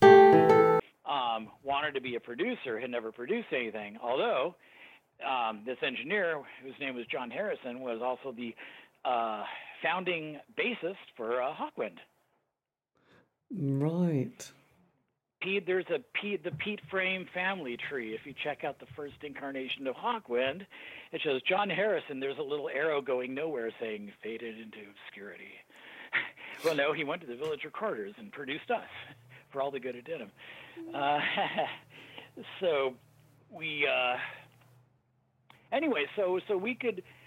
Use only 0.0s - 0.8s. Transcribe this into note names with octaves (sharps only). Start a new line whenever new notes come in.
A3 G4
E3
A4